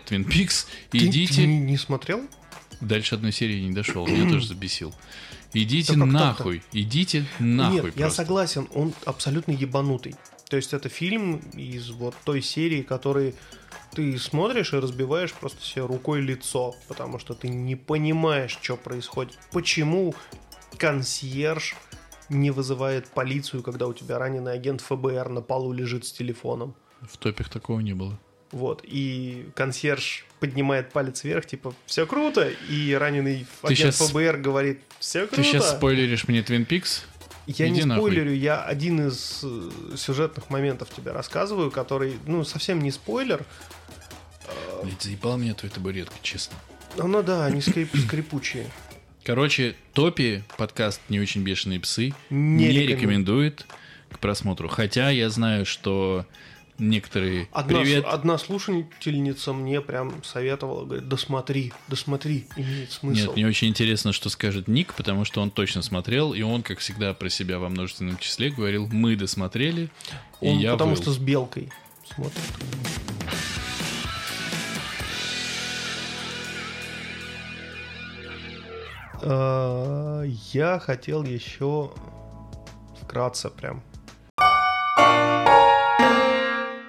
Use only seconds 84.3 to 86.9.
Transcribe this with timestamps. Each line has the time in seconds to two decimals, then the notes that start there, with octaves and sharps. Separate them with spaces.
84.38 F#5 D6
84.97 A#2 D4 F5 C#6
85.46 A#4 C#5 G#5 A#5
85.99 A#3 C4